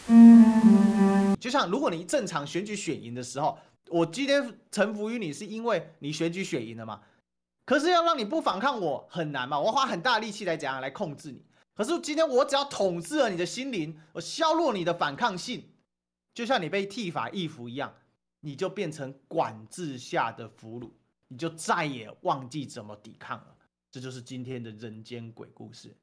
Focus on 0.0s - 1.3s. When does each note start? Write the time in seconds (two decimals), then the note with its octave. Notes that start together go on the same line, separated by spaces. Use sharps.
0.08 A#3
0.37 A3
0.65 G3
0.94 G3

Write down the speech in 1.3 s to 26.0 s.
就像如果你正常选举选赢的时候，我今天臣服于你，是因为你选举选赢了嘛？可是要让你不反抗我很难嘛？我花很大力气来怎样来控制你？可是今天我只要统治了你的心灵，我削弱你的反抗性，就像你被剃发易服一样，你就变成管制下的俘虏，你就再也忘记怎么抵抗了。这就是今天的人间鬼故事。